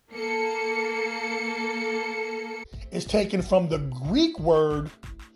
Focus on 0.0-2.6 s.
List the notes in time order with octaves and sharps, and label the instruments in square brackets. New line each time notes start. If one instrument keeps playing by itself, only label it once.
[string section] A#3 A4 C#7